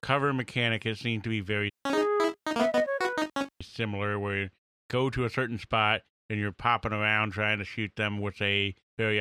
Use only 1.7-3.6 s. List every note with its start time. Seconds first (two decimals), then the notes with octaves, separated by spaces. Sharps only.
1.85 C#4
1.93 D#4 G#4
2.20 E4
2.47 D#4
2.56 A#3
2.59 B3 E5
2.73 B3 D#5
2.86 C#5
3.00 F#4 B4
3.17 D#4
3.36 C#4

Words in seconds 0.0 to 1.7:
cover mechanic has seemed to be very